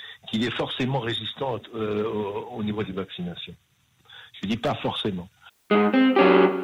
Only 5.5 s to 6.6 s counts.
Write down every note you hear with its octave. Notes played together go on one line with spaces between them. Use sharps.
G#2 G#3
C4
F#3 C#4 G4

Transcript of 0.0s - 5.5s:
qu'il est forcément résistant au, au, niveau des vaccinations. Je dis pas forcément.